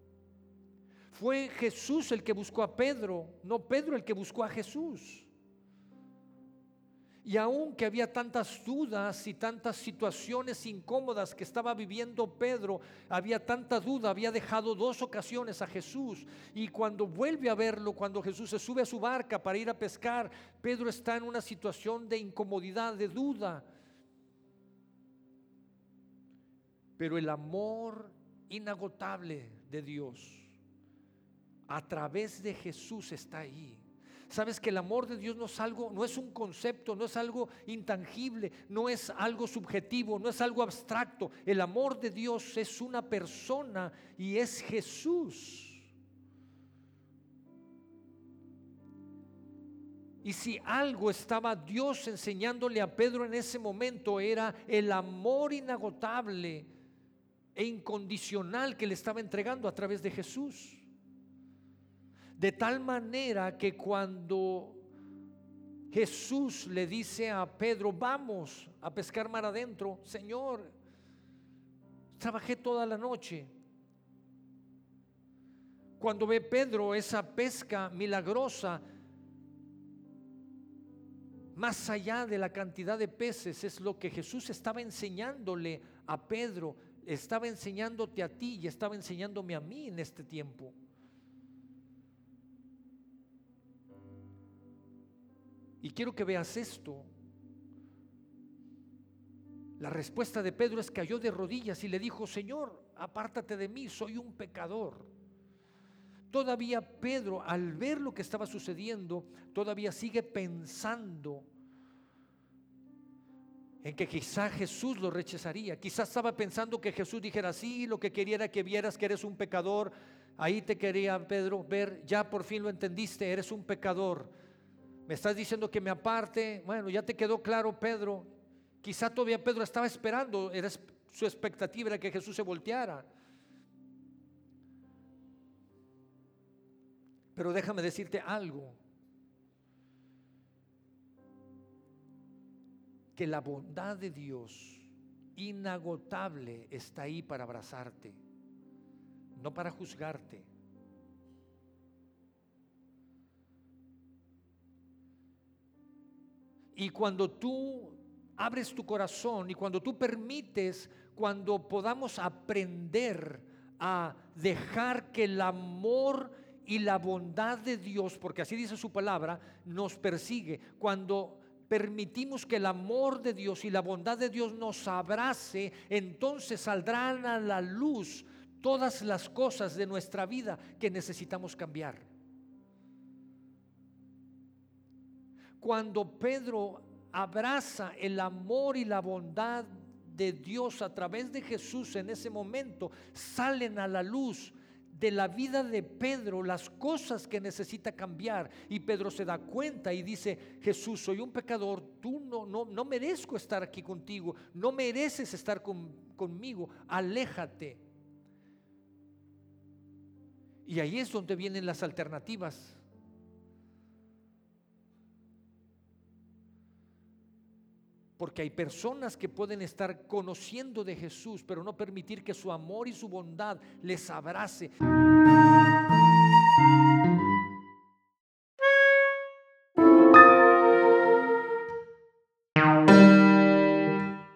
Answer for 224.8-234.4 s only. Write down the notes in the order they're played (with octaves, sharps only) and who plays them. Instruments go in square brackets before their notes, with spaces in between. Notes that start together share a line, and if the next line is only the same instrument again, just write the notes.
[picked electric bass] F1 B2 [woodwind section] D#4
[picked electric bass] A#2 D3 [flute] A#5
[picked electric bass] E3 A3 [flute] A#5
[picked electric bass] C#3 [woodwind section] D#4 F5
[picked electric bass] F3
[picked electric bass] G2 [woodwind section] B5
[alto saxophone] C#5
[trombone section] C4 F4 [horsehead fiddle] C#4 A4 [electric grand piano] E4
[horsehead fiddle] A#4 [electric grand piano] D#6 A6
[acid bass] D#3
[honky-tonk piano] G3